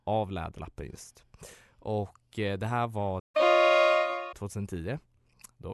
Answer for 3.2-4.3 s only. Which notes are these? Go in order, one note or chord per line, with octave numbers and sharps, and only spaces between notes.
F4 C#5 D#5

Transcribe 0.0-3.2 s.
av Läderlappen just. Och eh, det här var